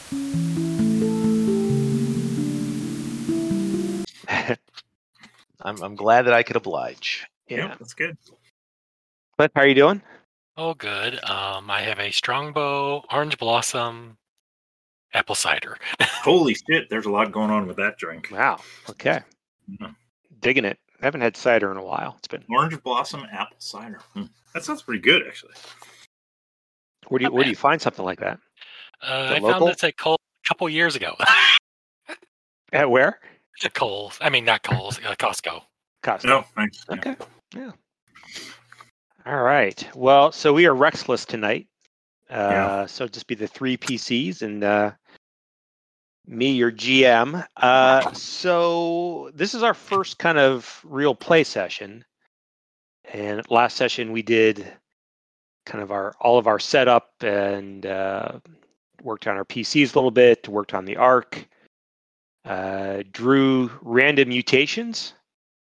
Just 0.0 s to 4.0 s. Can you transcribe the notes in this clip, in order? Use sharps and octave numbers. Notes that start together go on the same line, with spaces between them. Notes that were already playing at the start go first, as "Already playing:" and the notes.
C#4
E3
E4
A3
A4
A3
G4
C#3
A#3
F3
D4
A3
E4
A#3
E4
G3
F4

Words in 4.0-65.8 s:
point. I'm, I'm glad that I could oblige. yeah. Yep, that's good. Cliff, how are you doing? Oh, good. Um, I have a Strongbow, Orange Blossom, apple cider. Holy shit! There's a lot going on with that drink. Wow. Okay. Mhm. Digging it. I haven't had cider in a while. It's been. Orange blossom apple cider. Hmm. That sounds pretty good, actually. Where do you Not where do you find something like that? Uh, I local? found this at Cole a couple years ago. At where? at Kohl's. I mean, not Kohl's, uh, Costco. Costco. No, thanks. Yeah. Okay. Yeah. All right. Well, so we are Rexless tonight. Uh, Yeah. So just be the three PCs and uh, me, your GM. Uh, so this is our first kind of real play session. And last session we did kind of our all of our setup and uh, worked on our PCs a little bit, worked on the arc, uh, drew random mutations